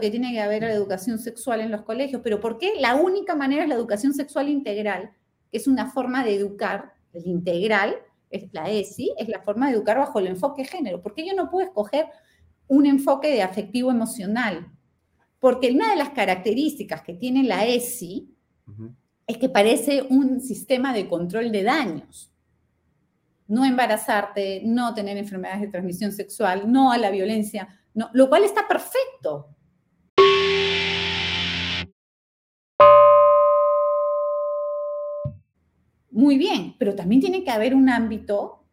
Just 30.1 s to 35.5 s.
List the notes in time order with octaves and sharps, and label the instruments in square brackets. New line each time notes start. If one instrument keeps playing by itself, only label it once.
[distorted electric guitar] F2 D4 [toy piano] G4
[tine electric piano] D5 C6 D#6